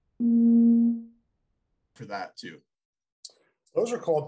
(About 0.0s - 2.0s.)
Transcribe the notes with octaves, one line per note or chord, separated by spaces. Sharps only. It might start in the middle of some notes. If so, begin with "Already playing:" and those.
A#3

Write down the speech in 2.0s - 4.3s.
for that too. Those are called